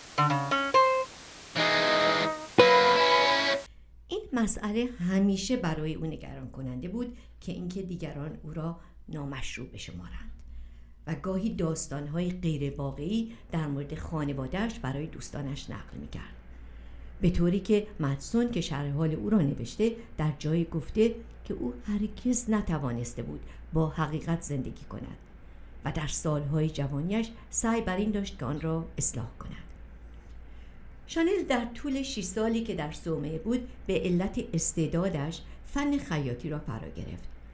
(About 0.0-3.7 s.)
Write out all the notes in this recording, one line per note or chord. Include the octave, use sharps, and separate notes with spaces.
D3
C#3
C#4
C5
E3 G#3 D#4
F#3 A#3 B4 B5
C#4 E4